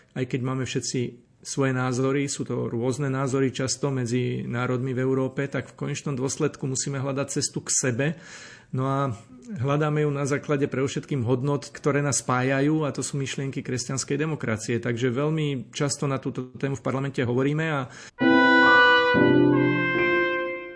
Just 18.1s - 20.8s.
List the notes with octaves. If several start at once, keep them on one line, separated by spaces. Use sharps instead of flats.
C4 E4 B4
C#6 D6
C3 F3 D4
C5
F4 D7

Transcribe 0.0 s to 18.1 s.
aj keď máme všetci svoje názory, sú to rôzne názory často medzi národmi v Európe, tak v konečnom dôsledku musíme hľadať cestu k sebe. No a hľadáme ju na základe pre všetkým hodnot, ktoré nás spájajú a to sú myšlienky kresťanskej demokracie. Takže veľmi často na túto tému v parlamente hovoríme a